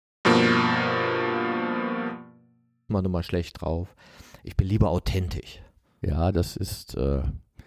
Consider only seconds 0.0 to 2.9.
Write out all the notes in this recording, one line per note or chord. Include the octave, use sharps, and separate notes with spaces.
G2 B2 F3 A#3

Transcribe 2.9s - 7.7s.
man immer schlecht drauf. Ich bin lieber authentisch. Ja, das ist, äh,